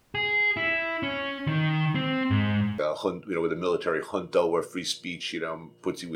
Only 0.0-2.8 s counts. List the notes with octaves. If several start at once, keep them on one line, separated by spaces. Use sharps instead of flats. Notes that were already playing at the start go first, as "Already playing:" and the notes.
G#4
E4
C#4
D#3
C4
G#2